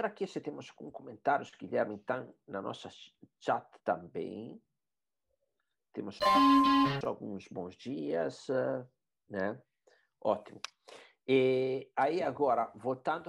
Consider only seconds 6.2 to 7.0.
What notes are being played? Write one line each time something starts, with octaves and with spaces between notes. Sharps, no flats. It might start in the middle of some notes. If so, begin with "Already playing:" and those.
D5 G5 C6
C#4
C#4
C#3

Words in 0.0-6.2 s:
aqui se temos com comentários, Guilherme, então, na nossa chat também. Temos